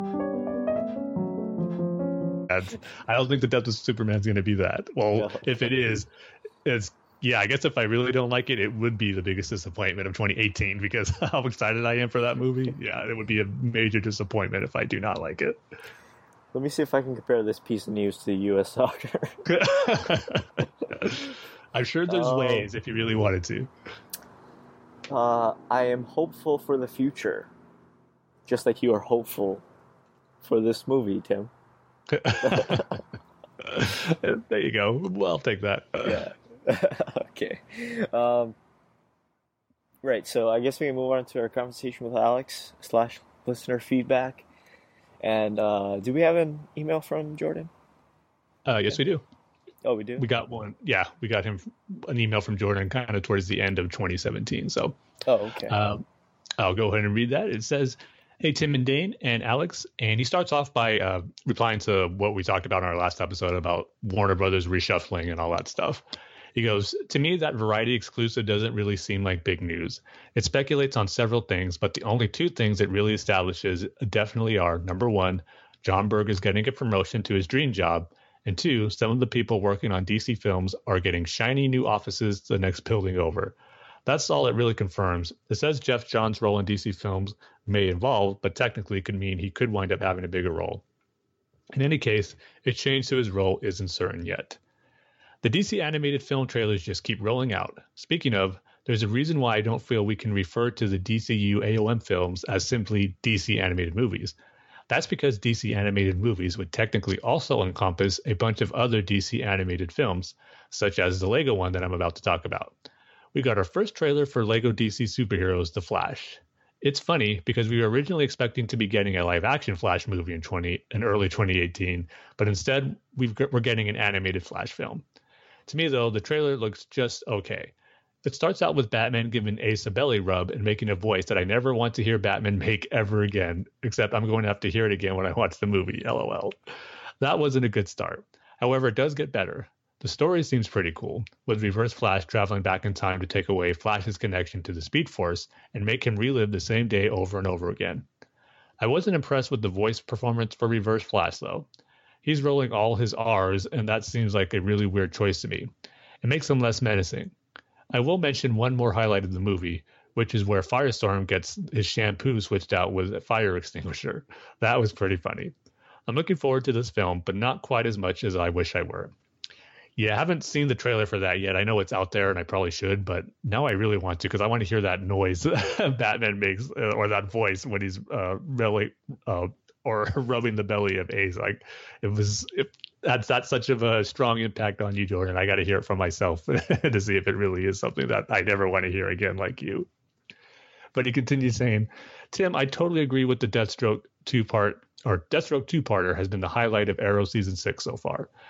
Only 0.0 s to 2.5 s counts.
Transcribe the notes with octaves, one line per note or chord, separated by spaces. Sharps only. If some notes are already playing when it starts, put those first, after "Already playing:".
Already playing: G3 G4
D4
C#5
B3
D5
B3
D#5
A3 E5
C#4
F#3
A3
F3
F3
C#4
F3